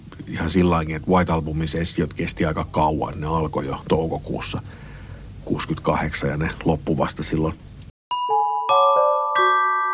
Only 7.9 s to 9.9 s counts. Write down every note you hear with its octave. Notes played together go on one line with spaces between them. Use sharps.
B5
A4 G#5
C#5 F#5 A5 C6 D6
C5 D5
F#4 C#6 D6 G6 B6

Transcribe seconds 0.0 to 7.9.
ihan sillä että White Albumin sessiot kesti aika kauan. Ne alkoi jo toukokuussa 68 ja ne loppu vasta silloin,